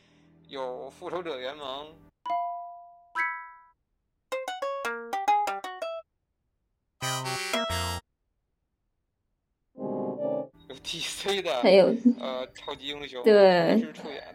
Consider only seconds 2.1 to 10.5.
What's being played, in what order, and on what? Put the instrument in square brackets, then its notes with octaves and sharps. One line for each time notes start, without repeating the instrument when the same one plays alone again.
[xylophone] F5 B5
B5 E6 G6 G#6 B6 C#7
[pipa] C5
F#5
C#5
A#3
G4
G#4
G3
F#4
E5
[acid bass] C3 [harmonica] D#5 G5 B5
[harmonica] F#3 G4
[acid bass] A#3 [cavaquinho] E5
[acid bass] F2 [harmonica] A#3 A#5
[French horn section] B2 D3 D#3 G3 G#3 C4
C3 D#3 A3 C#4 C5 D5